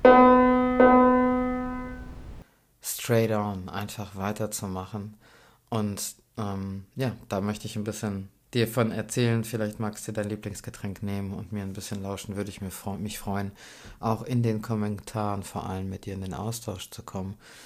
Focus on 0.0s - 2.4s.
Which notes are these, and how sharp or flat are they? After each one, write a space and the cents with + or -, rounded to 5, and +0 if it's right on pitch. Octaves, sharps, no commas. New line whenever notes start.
B3 +30
B3 +30